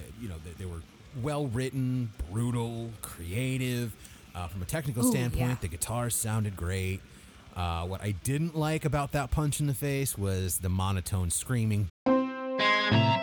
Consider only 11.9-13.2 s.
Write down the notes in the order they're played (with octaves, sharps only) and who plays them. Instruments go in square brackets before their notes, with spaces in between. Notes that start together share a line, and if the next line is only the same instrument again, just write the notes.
[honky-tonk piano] C4 C5
[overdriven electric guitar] G#3 [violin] C6 G#6
[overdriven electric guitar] F#2 A#5 [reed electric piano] A2 C3 [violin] E5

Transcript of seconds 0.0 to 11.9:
you know, they, they were well written, brutal, creative. Uh, from a technical Ooh, standpoint, yeah. the guitars sounded great. Uh, what I didn't like about that punch in the face was the monotone screaming,